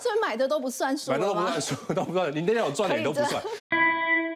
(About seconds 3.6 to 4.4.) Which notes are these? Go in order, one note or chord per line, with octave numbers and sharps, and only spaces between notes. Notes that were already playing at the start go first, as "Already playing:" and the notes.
E4